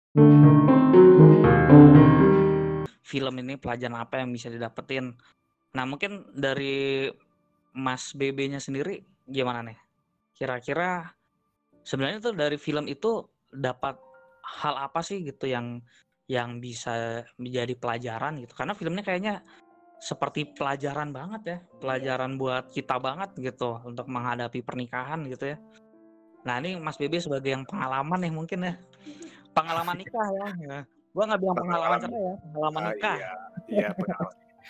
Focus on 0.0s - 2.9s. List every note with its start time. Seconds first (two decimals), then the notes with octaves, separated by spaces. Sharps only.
0.17 D3 A3
0.43 D#3
0.68 C4
0.93 F#3
1.18 D#3 G#3
1.44 D#2
1.69 D3 C4
1.95 D#3
2.20 G3